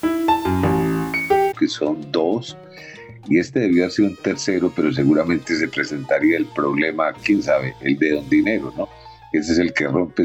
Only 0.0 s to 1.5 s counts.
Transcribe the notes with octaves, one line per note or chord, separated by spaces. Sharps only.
E4
A5
F#2
A1
C#7
G4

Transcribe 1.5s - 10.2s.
que son dos, y este debió haber sido un tercero, pero seguramente se presentaría el problema, quién sabe, el de Don Dinero, ¿no? Ese es el que rompe